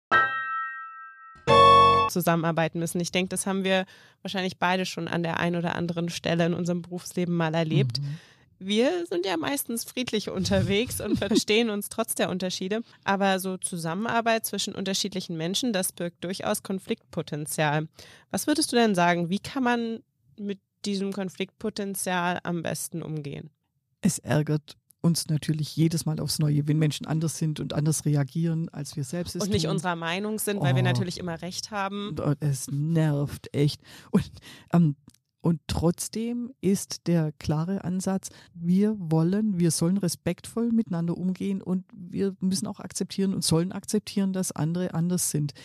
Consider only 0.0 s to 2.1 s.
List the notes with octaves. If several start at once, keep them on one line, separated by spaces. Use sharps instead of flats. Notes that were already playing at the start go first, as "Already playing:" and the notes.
E6 G6 A#6
F#1 C#5 A5 C#6